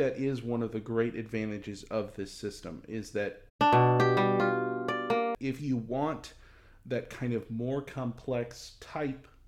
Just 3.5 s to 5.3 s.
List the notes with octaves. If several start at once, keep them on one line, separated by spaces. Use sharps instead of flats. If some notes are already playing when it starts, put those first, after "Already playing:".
D4
B2
G4
G3
F4
D5
A#3